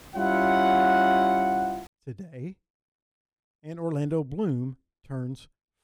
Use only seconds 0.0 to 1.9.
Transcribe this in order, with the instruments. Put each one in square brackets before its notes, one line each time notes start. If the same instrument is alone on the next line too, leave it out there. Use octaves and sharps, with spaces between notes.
[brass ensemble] G3 C#4 E4 F4 F#5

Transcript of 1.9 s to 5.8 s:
today. And Orlando Bloom turns